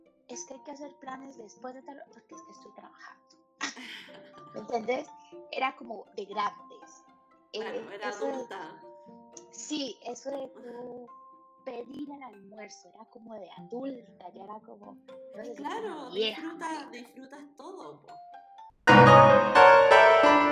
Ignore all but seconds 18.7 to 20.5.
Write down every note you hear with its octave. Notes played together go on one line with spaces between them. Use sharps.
C2 G#2 B3 B4 A#5 F#6
C#5 D#5 G#5 A#5
C5
A#4 C#5 D5 F#5 A5 C6
A4 A#4 D5 E5 G5 B5
D4 B5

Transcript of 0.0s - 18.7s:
es que hay que hacer planes después de tal, porque es que estoy trabajando. ¿Me entiendes? Era como de grandes. Eh, era adulta. sí, eso de tú pedir el almuerzo era como de adulta, ya era como. claro, disfruta, disfrutas todo.